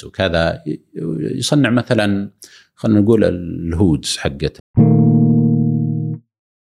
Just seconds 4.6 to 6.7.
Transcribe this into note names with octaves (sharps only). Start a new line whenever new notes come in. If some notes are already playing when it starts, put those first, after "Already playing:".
A#2 D#3 A3 A#3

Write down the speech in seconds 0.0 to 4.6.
وكذا يصنع مثلا خلينا نقول ال hoods حقت